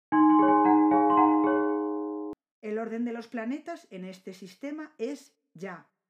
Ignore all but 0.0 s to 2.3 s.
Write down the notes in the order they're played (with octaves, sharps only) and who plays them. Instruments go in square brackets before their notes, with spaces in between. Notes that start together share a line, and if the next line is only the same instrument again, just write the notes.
[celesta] D#4 G#5 C6
G#5 C6
G#4 C#5
G#5 C6
D#4 F#5 A#5
G#4 C#5 F5 G#5
C6
D#4 F#5 A#5
G#4 C#5